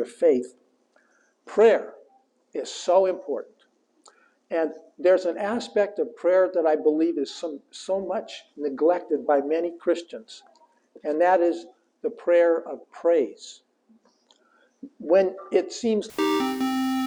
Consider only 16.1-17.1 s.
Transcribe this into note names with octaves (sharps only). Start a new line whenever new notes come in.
D#4 G4
C4
C4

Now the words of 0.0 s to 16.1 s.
faith, prayer is so important. And there's an aspect of prayer that I believe is some, so much neglected by many Christians, and that is the prayer of praise. When it seems